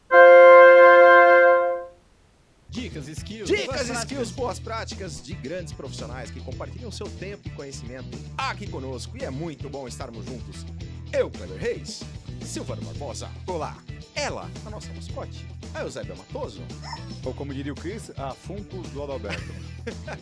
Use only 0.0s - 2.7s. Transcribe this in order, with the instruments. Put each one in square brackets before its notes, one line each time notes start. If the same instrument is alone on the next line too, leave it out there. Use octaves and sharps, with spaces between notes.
[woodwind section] F4 C5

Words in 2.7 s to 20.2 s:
Dicas, skills. Dicas, boas skills, boas práticas de grandes profissionais que compartilham seu tempo e conhecimento aqui conosco. E é muito bom estarmos juntos. Eu, Kleber Reis, Silvano Barbosa, olá. Ela, a nossa mascote, a Eusébia Matoso. Ou como diria o Chris, a Funko do Adalberto.